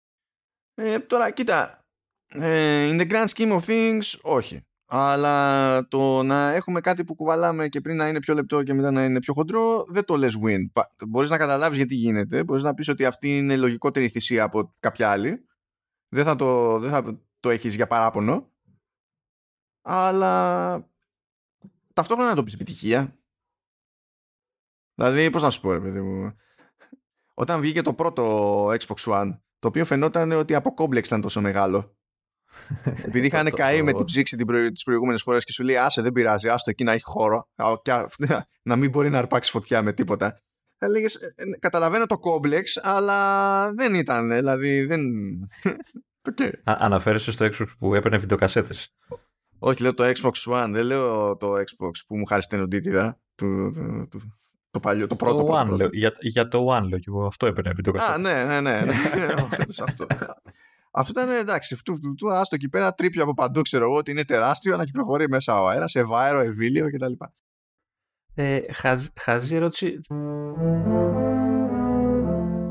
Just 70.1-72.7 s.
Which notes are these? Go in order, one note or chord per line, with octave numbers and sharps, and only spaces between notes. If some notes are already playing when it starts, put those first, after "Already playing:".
Already playing: D3
G#1 G#2 E3
F3 A3
A3 C4
D2 C3 G#3 B3
F3 A3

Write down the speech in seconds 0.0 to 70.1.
Ε, τώρα, κοίτα, ε, in the grand scheme of things, όχι. Αλλά το να έχουμε κάτι που κουβαλάμε και πριν να είναι πιο λεπτό και μετά να είναι πιο χοντρό, δεν το λες win. Μπορείς να καταλάβεις γιατί γίνεται, μπορείς να πεις ότι αυτή είναι λογικότερη θυσία από κάποια άλλη. Δεν θα το, δεν θα το έχεις για παράπονο. Αλλά ταυτόχρονα να το πεις επιτυχία. Δηλαδή, πώς να σου πω ρε παιδί μου όταν βγήκε το πρώτο Xbox One, το οποίο φαινόταν ότι από κόμπλεξ ήταν τόσο μεγάλο. Επειδή είχαν καεί με την ψήξη τις προηγούμενες φορές και σου λέει Άσε, δεν πειράζει, άστο εκεί να έχει χώρο. να μην μπορεί να αρπάξει φωτιά με τίποτα. Έλεγε, «Ε, ε, καταλαβαίνω το κόμπλεξ, αλλά δεν ήταν. Δηλαδή, δεν. okay. Αναφέρεσαι στο Xbox που έπαιρνε βιντεοκασέτες. Όχι, λέω το Xbox One, δεν λέω το Xbox που μου χάρη την οντίτιδα. Του, του, του, το παλιό, το πρώτο. Το πρώτο, One, πρώτο. λέω, για, για το One λέω και εγώ. Αυτό έπαιρνε βίντεο Α, ναι, ναι, ναι. ναι. αυτό. Αυτό ήταν εντάξει, αυτού του του άστο εκεί πέρα τρίπιο από παντού, ξέρω εγώ ότι είναι τεράστιο να κυκλοφορεί μέσα ο αέρας, σε βάερο, ευήλιο κτλ. Ε, χαζ, χαζή ερώτηση.